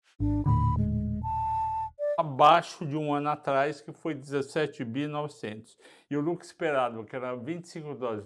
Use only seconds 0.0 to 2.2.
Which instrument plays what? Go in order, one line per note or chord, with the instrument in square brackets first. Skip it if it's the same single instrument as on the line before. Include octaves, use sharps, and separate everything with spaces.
[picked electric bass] G#1 [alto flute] D4
[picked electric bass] D#1 A2 D3 [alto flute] B5
[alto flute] G#3
A5
D5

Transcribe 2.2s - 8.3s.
abaixo de um ano atrás, que foi 17 bi 900. E o lucro esperado, que era 25 dólares